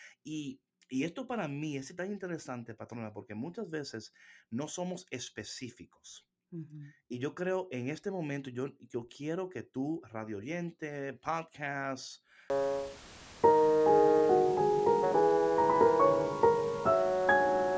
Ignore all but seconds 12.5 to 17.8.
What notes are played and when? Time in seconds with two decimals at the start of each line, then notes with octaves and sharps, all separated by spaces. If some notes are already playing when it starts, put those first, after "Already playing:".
Already playing: C#3
13.44 D#3 A#4 A#5
13.86 G#4 G#5
14.29 F#4 F#5
14.57 G#4 G#5
14.86 A#4 A#5
15.03 F#3
15.14 E3 G#4 G#5
15.58 A#5
15.69 B5
15.81 A#4 A#5
15.99 C#5 C#6
16.43 A#4 A#5
16.85 F#3 E5 E6
17.28 G#5 G#6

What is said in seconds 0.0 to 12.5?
Y, y esto para mí es tan interesante, patrona, porque muchas veces no somos específicos. Y yo creo en este momento, yo, yo quiero que tú, radio oyente, podcast,